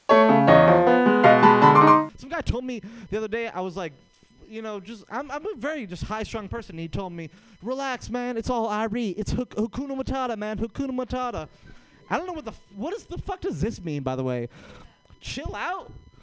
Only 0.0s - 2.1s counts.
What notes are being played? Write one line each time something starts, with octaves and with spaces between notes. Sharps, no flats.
A3 C#5
C#3
E2 C#5 D#5
F3
B3
G#3
B2 D#5 F5
G#3 A5 B5
D3 A5 B5
C6 D6
D#4
C6 D6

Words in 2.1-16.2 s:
Some guy told me the other day, I was like, you know, just I'm, I'm a very just high strung person. He told me, relax, man. It's all Irie. It's Huk- Hakuna Matata, man. Hakuna Matata. I don't know what the f- what is the fuck does this mean, by the way? Chill out.